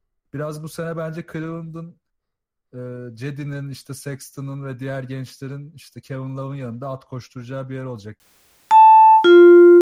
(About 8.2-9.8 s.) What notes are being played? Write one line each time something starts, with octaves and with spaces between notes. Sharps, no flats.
A5
F4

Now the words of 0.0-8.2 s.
Biraz bu sene bence Cleveland'ın e, Cedi'nin işte Sexton'ın ve diğer gençlerin işte Kevin Love'ın yanında at koşturacağı bir yer olacak